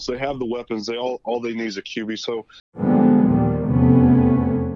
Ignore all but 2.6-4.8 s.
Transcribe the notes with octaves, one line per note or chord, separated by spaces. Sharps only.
G#2 D3 F3 G3 G#3 B3
D#2 A#2 D#3 F3 G3
F1 E2 C3 A3 B3 C#4